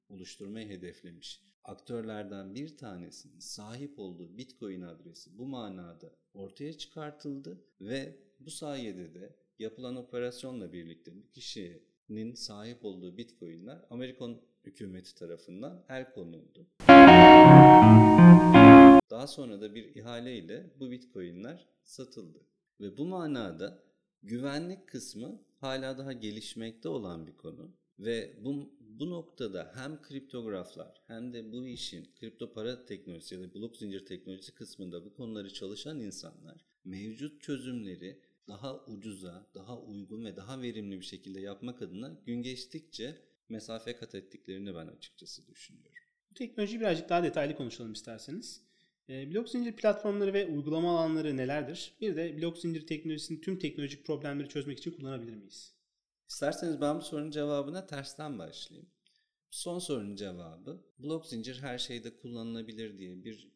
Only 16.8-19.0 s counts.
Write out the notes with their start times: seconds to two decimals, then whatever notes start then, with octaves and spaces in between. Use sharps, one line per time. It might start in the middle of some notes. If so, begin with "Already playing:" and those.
16.89 C#4 F4
17.07 F2 D#4 F#4
17.44 C#3 F3
17.82 A2
18.18 F3
18.54 A2 C#4 F4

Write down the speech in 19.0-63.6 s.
Daha sonra da bir ihale ile bu Bitcoin'ler satıldı. Ve bu manada güvenlik kısmı hala daha gelişmekte olan bir konu. Ve bu, bu noktada hem kriptograflar hem de bu işin kripto para teknolojisi ya da blok zincir teknolojisi kısmında bu konuları çalışan insanlar mevcut çözümleri daha ucuza, daha uygun ve daha verimli bir şekilde yapmak adına gün geçtikçe mesafe kat ettiklerini ben açıkçası düşünüyorum. Bu teknolojiyi birazcık daha detaylı konuşalım isterseniz. E, blok zincir platformları ve uygulama alanları nelerdir? Bir de blok zincir teknolojisinin tüm teknolojik problemleri çözmek için kullanabilir miyiz? İsterseniz ben bu sorunun cevabına tersten başlayayım. Son sorunun cevabı blok zincir her şeyde kullanılabilir diye bir